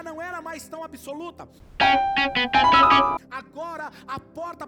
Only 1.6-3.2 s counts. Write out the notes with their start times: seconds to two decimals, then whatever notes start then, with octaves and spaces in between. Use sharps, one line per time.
1.81 C#4 G5
2.18 C#4
2.36 B3
2.54 C4 G#5
2.64 B5
2.73 C#4 E6
2.83 D#6
2.91 C#4 D6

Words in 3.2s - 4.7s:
Agora a porta